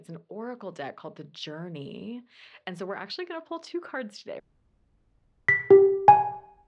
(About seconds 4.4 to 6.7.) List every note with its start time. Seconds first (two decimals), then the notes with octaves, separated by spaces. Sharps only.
5.48 B6
5.71 G4
6.08 G#5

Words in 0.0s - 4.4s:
It's an oracle deck called The Journey. And so we're actually going to pull two cards today.